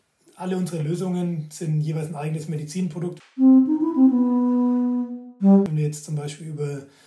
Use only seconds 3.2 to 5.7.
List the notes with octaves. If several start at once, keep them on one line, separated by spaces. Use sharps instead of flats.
C4
D#4
E4
C4
B3
G3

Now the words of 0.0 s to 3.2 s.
alle unsere Lösungen sind jeweils ein eigenes Medizinprodukt.